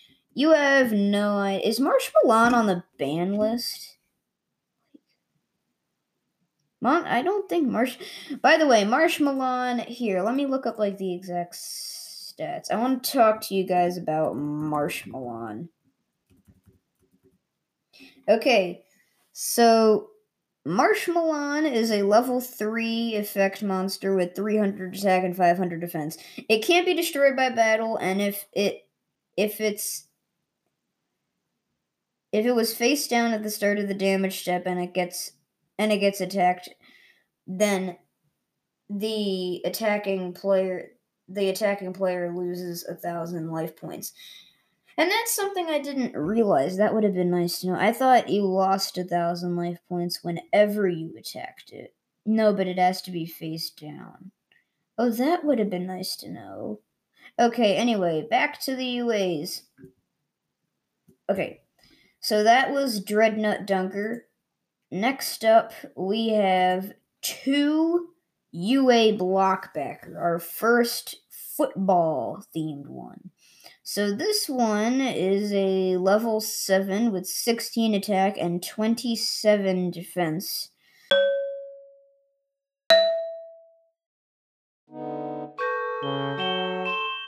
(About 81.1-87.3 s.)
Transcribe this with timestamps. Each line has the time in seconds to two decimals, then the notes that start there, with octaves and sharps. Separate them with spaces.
81.11 C#5
82.90 E5
84.90 D3 B3 D#4
85.59 A4 B4 C#6 G6 A#6
86.03 C#3 G7
86.38 F#3 F#5 C#6 E7 G7
86.86 C6 E7